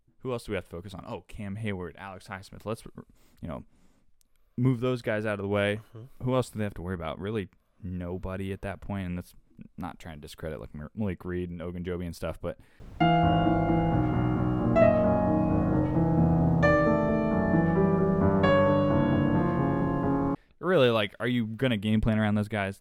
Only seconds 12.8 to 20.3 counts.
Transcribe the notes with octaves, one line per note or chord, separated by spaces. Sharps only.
E3 F5
G#1
E3
E3
B1
B1
B1
A#2
E5
F#2 D#5
F#2
D#3
G#1
F1
E3
E2
C3
D#3 D5
A3
A3
F#2
E3
G3
G3
G2
D3 C#5
D3
F#1
F#1
F3
C#3
F3
C#3